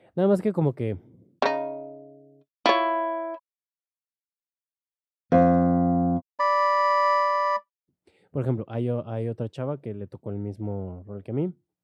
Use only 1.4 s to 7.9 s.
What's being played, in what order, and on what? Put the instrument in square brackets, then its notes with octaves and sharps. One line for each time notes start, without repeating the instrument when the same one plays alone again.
[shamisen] C#3 D#4
[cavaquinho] E4 [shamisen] F4 C#5
[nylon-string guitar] F2
[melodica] D5 B5